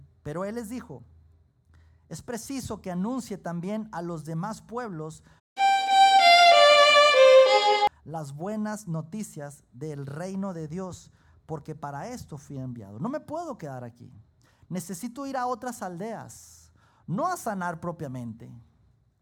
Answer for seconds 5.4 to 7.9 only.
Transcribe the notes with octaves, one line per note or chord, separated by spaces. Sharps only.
G5
G5
F5
D5
C5
G#4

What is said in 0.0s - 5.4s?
pero Él les dijo, es preciso que anuncie también a los demás pueblos